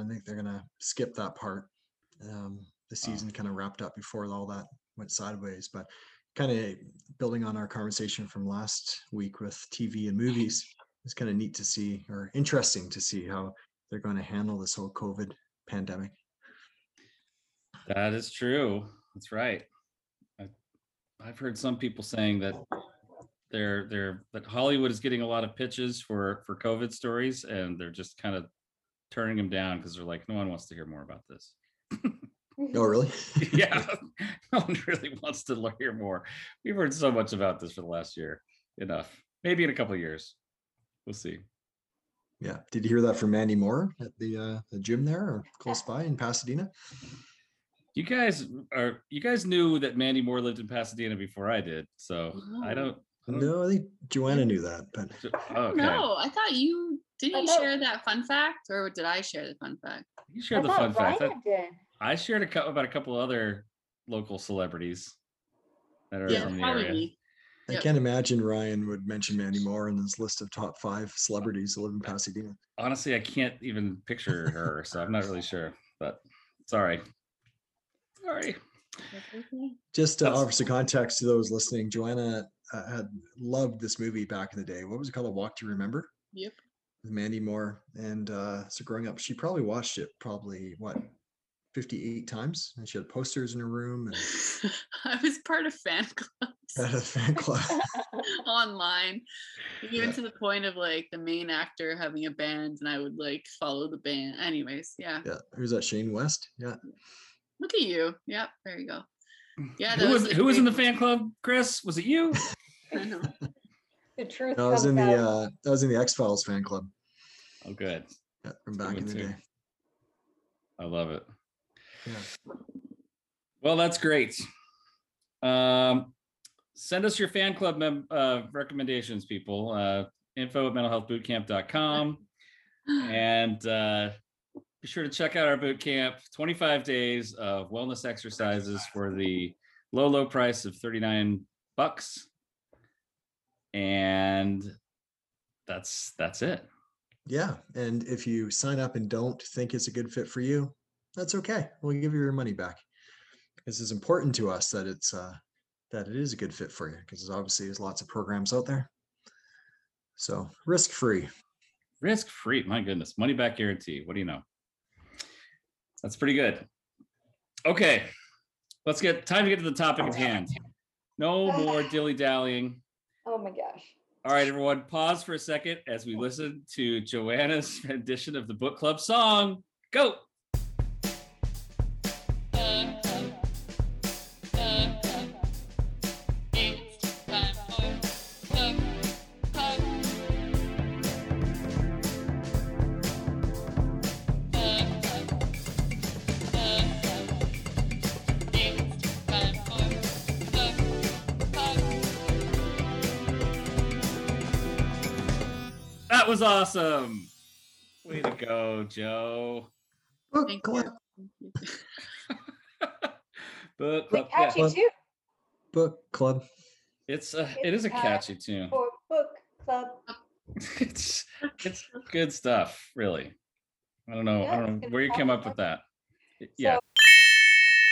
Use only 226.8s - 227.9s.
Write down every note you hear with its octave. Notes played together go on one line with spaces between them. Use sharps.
A6 A#6 C#7 E7 G7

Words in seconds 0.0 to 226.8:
i think they're going to skip that part um, the season kind of wrapped up before all that went sideways but kind of building on our conversation from last week with tv and movies it's kind of neat to see or interesting to see how they're going to handle this whole covid pandemic That is true. That's right. I, I've heard some people saying that they're they're that Hollywood is getting a lot of pitches for for COVID stories, and they're just kind of turning them down because they're like, no one wants to hear more about this. oh really yeah, no one really wants to hear more. We've heard so much about this for the last year. Enough. Maybe in a couple of years, we'll see. Yeah. Did you hear that from Mandy Moore at the uh, the gym there or close by in Pasadena? You guys are you guys knew that Mandy Moore lived in Pasadena before I did, so I don't. I No, I think Joanna knew that, but oh, okay. No, I thought you didn't you thought- share that fun fact, or did I share the fun fact? You I shared the fun thought fact. I- did. I shared a couple about a couple other local celebrities that are Yeah, from the probably area. me. I Yep. can't imagine Ryan would mention Mandy Moore in his list of top five celebrities that live in Pasadena. Honestly, I can't even picture her, so I'm not really sure. But sorry, sorry. That's okay. Just to That's- offer some context to those listening, Joanna uh, had loved this movie back in the day. What was it called? A Walk to Remember Yep. with Mandy Moore. And uh, so growing up, she probably watched it probably what 58 times, and she had posters in her room and I was part of fan clubs had a fan club. online, even Yeah. to the point of like the main actor having a band, and I would like follow the band. Anyways, yeah. Yeah, who's that? Shane West. Yeah, Look at you. Yep. There you go. Yeah. Who was like, who was in the fan club? Chris, was it you? I know. The truth I was comes in the uh, I was in the X Files fan club Oh, good. yeah, from back in the too. day. I love it. Yeah. Well, that's great. Um, send us your fan club mem- uh, recommendations, people. Uh, info at mentalhealthbootcamp.com. and uh, be sure to check out our boot camp 25 days of wellness exercises for the low, low price of 39 bucks. And that's that's it. Yeah, and if you sign up and don't think it's a good fit for you, that's okay. We'll give you your money back. Because it's important to us that it's uh, that it is a good fit for you. Because obviously there's lots of programs out there. So risk free. Risk free. My goodness. Money back guarantee. What do you know? That's pretty good. Okay. Let's get time to get to the topic at hand. No more dilly dallying. Oh my gosh. All right, everyone, pause for a second as we listen to Joanna's rendition of the book club song. Go. Was awesome. Way to go, Joe. Book Thank club. you. Book It's club. yeah, catchy too. Book club. It's a, it is a catchy tune. For book club. it's it's good stuff, really. I don't know. I don't know where you came up up. with that. Yeah,